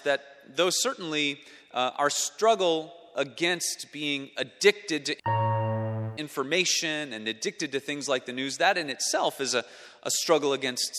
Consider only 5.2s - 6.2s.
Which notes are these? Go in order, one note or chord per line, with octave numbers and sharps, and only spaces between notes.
A2 C#5 A#5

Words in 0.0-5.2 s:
that though certainly uh, our struggle against being addicted to